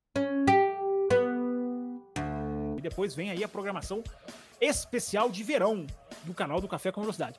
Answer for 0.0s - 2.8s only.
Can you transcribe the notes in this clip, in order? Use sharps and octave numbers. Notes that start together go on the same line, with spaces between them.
C#4
G4
B3
D2